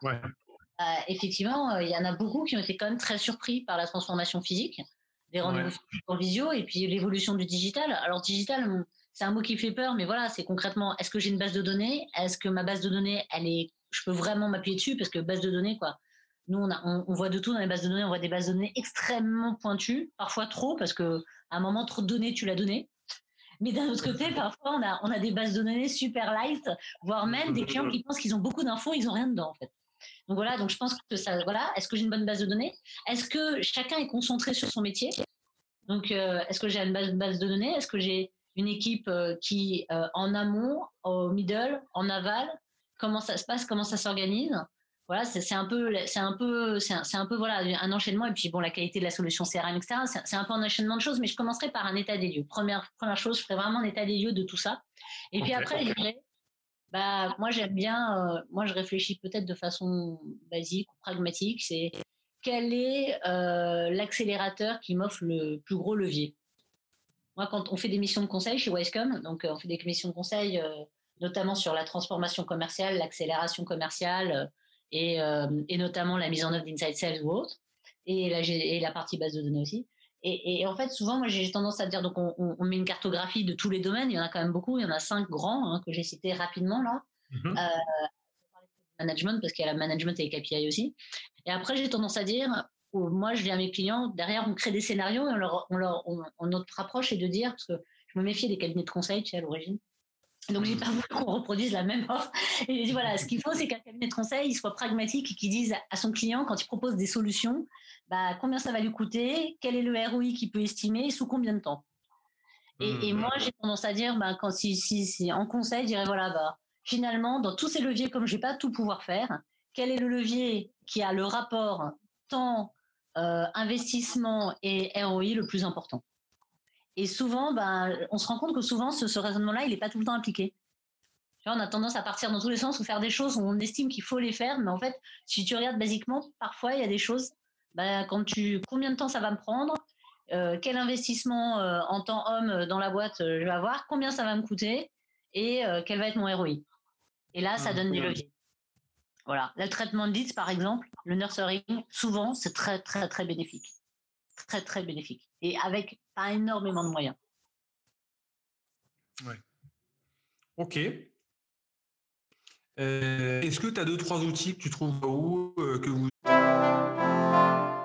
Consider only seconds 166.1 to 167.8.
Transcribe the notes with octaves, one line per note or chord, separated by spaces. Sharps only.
C3 E3 G3 C4 E4
D4
C3 F3 A3 C4 E4
D4 F4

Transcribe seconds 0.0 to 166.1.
Euh, effectivement, il y en a beaucoup qui ont été quand même très surpris par la transformation physique, des rendez-vous physiques en visio et puis l'évolution du digital. Alors digital, c'est un mot qui fait peur, mais voilà, c'est concrètement, est-ce que j'ai une base de données? Est-ce que ma base de données, elle est je peux vraiment m'appuyer dessus parce que base de données, quoi. Nous, on, voit de tout dans les bases de données. On voit des bases de données extrêmement pointues, parfois trop, parce que à un moment, trop de données, tu l'as donné. Mais d'un autre côté, parfois, on a, des bases de données super light, voire même des clients qui pensent qu'ils ont beaucoup d'infos, ils ont rien dedans, en fait. Donc voilà, donc je pense que ça, voilà, est-ce que j'ai une bonne base de données? Est-ce que chacun est concentré sur son métier? Donc, euh, est-ce que j'ai une base, base de données? Est-ce que j'ai une équipe euh, qui, euh, en amont, au middle, en aval, comment ça se passe, comment ça s'organise. voilà, c'est un peu, c'est un peu, c'est un, un, peu voilà un enchaînement. Et puis bon, la qualité de la solution CRM, etc. C'est un peu un enchaînement de choses. Mais je commencerai par un état des lieux. Première première chose, je ferai vraiment un état des lieux de tout ça. Et puis après, je bah moi j'aime bien, euh, moi je réfléchis peut-être de façon basique ou pragmatique. C'est quel est euh, l'accélérateur qui m'offre le plus gros levier? Moi, quand on fait des missions de conseil chez Wisecom, donc euh, on fait des missions de conseil notamment sur la transformation commerciale, l'accélération commerciale euh, et, notamment la mise en œuvre d'Inside Sales ou autre, et la, et la partie base de données aussi. Et, en fait, souvent, moi, j'ai tendance à dire, donc, on, met une cartographie de tous les domaines. Il y en a quand même beaucoup. Il y en a cinq grands hein, que j'ai cités rapidement là. Mm-hmm. Euh, management parce qu'il y a la management et les KPI aussi. Et après, j'ai tendance à dire, moi, je dis à mes clients, derrière, on crée des scénarios et on leur, on leur, notre approche est de dire, parce que je me méfiais des cabinets de conseil, tu sais, à l'origine. Donc, j'ai pas voulu qu'on reproduise la même offre. Et j'ai dit, voilà, ce qu'il faut, c'est qu'un cabinet de conseil il soit pragmatique et qu'il dise à son client, quand il propose des solutions, bah, combien ça va lui coûter, quel est le ROI qu'il peut estimer, sous combien de temps? Et, mmh. moi, j'ai tendance à dire, bah, quand si, si, en conseil, je dirais, voilà, bah, finalement, dans tous ces leviers, comme je vais pas tout pouvoir faire, quel est le levier qui a le rapport temps, euh, investissement et ROI le plus important? Et souvent, ben, on se rend compte que souvent, ce, raisonnement-là, il n'est pas tout le temps appliqué. on a tendance à partir dans tous les sens ou faire des choses où on estime qu'il faut les faire, mais en fait, si tu regardes basiquement, parfois, il y a des choses, ben, quand tu, combien de temps ça va me prendre, euh, quel investissement euh, en temps homme euh, dans la boîte je vais avoir, combien ça va me coûter et quel va être mon ROI. Et là, ça ah, donne des leviers. Voilà. Le traitement de leads, par exemple, le nurturing, souvent, c'est très, très, très bénéfique très très bénéfique et avec pas énormément de moyens. Ouais. Ok. Euh, est-ce que tu as deux, trois outils que tu trouves où, euh, que vous